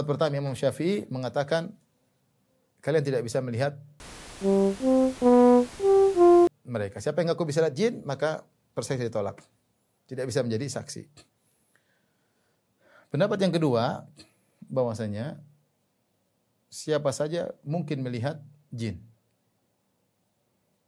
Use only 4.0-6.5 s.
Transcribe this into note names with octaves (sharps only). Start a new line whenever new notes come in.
G3
C4
B3
G4
F4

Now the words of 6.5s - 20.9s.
mereka. Siapa yang aku bisa lihat jin, maka persaksi ditolak. Tidak bisa menjadi saksi. Pendapat yang kedua bahwasanya siapa saja mungkin melihat jin.